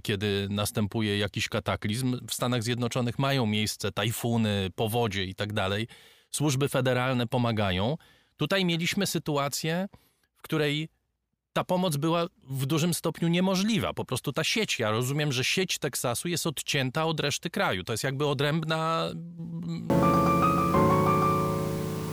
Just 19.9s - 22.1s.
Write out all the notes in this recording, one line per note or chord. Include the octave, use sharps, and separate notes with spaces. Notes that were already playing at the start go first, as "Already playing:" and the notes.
Already playing: F2 C#3 E3 A3 C#4
D6
D6
D6
D#6
D6
G#2 D#3 F#3 A3 C#4 C6
C#6
D6
D6